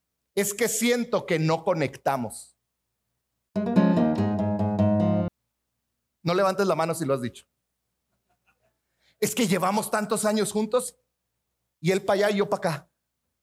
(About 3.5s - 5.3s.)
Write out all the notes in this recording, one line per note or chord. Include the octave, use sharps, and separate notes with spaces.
G#3
A#3
F3 G#3 C#4
D#2 A#3 D#4
G#2 D#4 G#4
G#2
G#2
G#2
F3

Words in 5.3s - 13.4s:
No levantes la mano si lo has dicho. Es que llevamos tantos años juntos y él para allá y yo para acá.